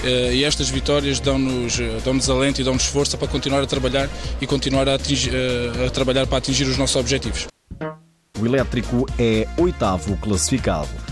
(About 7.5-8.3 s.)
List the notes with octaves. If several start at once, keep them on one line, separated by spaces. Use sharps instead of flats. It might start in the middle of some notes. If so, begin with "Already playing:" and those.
C#3
D#3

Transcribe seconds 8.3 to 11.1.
O Elétrico é oitavo classificado.